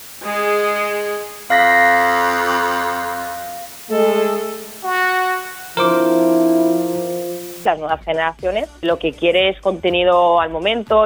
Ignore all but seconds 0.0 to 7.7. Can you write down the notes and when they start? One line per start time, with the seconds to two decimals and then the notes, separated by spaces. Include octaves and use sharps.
0.23 G#3 G#4
1.50 F2 F5 A#6 B6
3.90 G#3 A3 A4
4.83 F#4
5.77 F3 C4 D4 E4 A#4 C5 D6